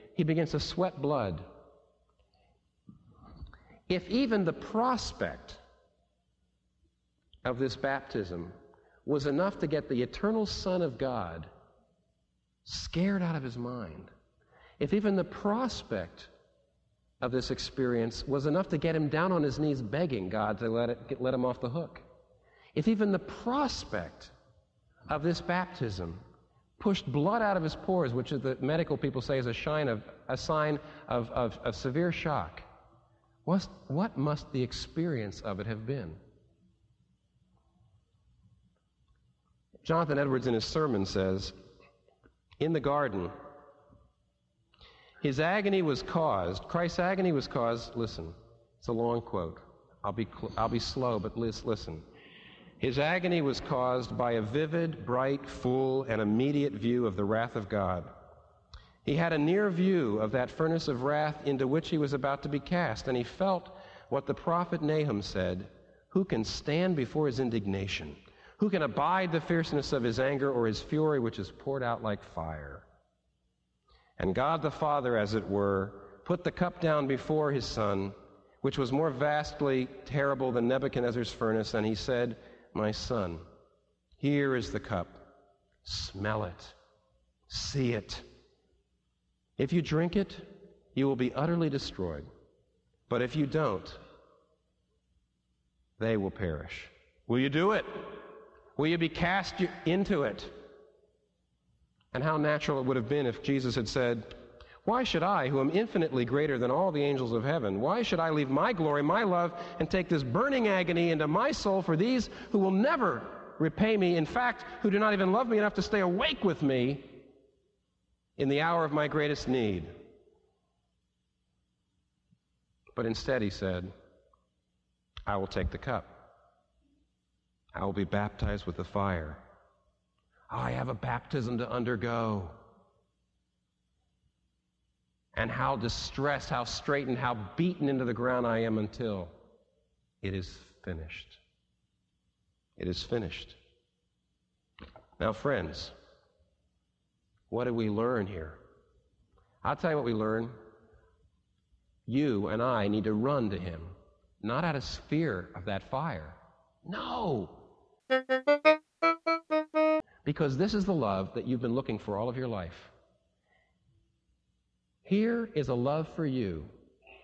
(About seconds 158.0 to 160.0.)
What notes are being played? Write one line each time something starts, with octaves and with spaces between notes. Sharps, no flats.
C4
C4
D4
D#4
E4
E4
D#4
D#4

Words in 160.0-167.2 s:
Because this is the love that you've been looking for all of your life. Here is a love for you